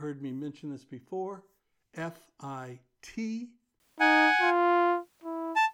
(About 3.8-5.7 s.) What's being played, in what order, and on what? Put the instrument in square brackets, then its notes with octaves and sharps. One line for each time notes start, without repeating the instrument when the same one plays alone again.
[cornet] D#4 [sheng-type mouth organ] F#5 G#5
[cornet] F4
E4
[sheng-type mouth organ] A5